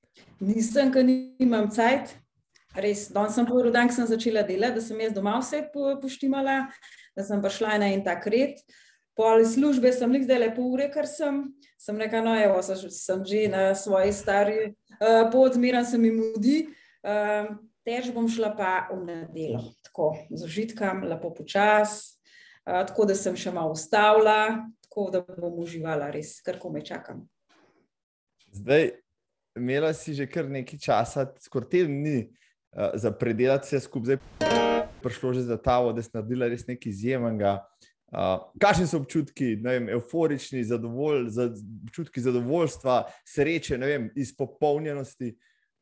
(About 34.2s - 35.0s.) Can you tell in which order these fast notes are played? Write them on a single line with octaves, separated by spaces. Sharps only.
D#4 G3 A#3 G#4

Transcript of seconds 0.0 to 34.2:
Nisem, ker nimam cajt. Res, danes sem povedal, da sem začela delati, da sem jaz doma vse poštimala, da sem prišla na en tak red. Po ali službe sem jih zdaj lepo ure, ker sem, sem rekla, no, evo, sem že na svoji stari uh, pot, zmeram se mi mudi. Uh, tež bom šla pa v nedelo, tako z užitkom, lepo počas, uh, tako da sem še malo ustavila, tako da bom uživala, res, kar kome čakam. Zdaj, imela si že kar nekaj časa, skoraj teden dni uh, za predelati vse skupaj, zdaj